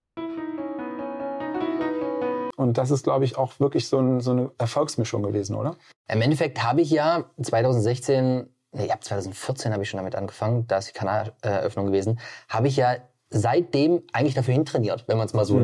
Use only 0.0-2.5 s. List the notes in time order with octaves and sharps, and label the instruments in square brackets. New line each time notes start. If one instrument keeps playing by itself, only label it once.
[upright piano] E4
D#4
C#4
B3
C#4
C#4
D#4
F#4
E4
[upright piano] D#4 [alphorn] B4
[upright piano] C#4
B3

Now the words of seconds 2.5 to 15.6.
Und das ist, glaube ich, auch wirklich so, ein, so eine Erfolgsmischung gewesen, oder? Im Endeffekt habe ich ja 2016 nee, ab 2014 habe ich schon damit angefangen, da ist die Kanaleröffnung gewesen, habe ich ja seitdem eigentlich dafür hintrainiert, wenn man es mal so mhm.